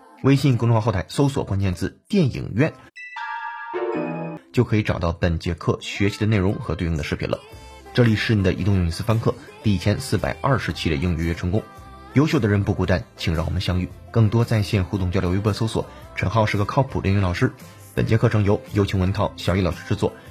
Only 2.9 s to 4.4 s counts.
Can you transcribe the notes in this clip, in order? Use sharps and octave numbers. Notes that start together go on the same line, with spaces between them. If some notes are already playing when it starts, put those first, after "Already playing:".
B6 E7
A5 A#5 D6 F6 G6 G#6
F4 F#4 A4 A#4 D5
E3 B3 D#4 D5 G#5 D#7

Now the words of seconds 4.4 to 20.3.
就可以找到本节课学习的内容和对应的视频了。这里是你的移动英语私房课第一千四百二十期的英语约成功，优秀的人不孤单，请让我们相遇。更多在线互动交流，微博搜索“陈浩是个靠谱的英语老师”。本节课程由有请文涛、小易老师制作，